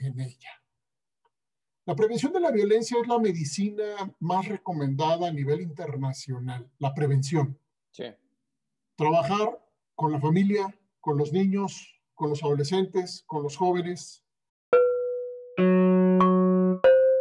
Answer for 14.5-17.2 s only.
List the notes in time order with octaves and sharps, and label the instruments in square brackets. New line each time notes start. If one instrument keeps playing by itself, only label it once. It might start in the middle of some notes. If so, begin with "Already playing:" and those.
[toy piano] B4
[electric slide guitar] F#3
[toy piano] C#6
C5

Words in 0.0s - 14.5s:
en ella. La prevención de la violencia es la medicina más recomendada a nivel internacional, la prevención. Sí. Trabajar con la familia, con los niños, con los adolescentes, con los jóvenes,